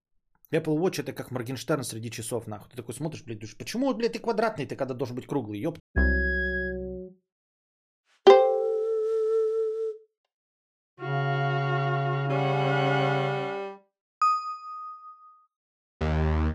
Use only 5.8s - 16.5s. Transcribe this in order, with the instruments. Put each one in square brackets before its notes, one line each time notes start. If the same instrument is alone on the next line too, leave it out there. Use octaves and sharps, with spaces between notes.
[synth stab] C2 [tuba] F#3 [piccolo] G#6
[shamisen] G4 C5 [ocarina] A4
[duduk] C#3 [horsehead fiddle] F#4 F5
[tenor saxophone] G3 [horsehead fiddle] C#4 F#5
[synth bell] D#6
[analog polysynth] D#2